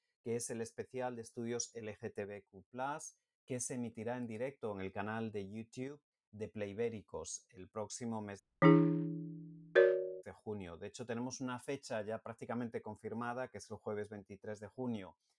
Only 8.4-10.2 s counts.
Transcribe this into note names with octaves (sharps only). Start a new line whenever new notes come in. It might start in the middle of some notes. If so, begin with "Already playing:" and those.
E3 D4 E4 G#4
F#4 A#4 C#5 D5